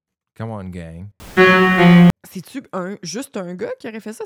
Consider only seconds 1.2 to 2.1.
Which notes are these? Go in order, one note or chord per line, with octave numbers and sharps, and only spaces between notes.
F#3
F3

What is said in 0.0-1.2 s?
Come on, gang.